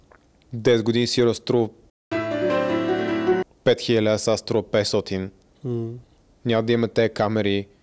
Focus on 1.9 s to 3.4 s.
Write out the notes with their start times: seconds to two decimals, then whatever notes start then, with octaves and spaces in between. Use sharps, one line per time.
2.11 A2 E4 E5
2.31 D4 D5
2.41 F#3
2.50 C4 C5
2.69 A2 E4
2.88 F#4
2.98 A3
3.08 E4
3.26 F#3 F#4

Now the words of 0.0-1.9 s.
10 години си струва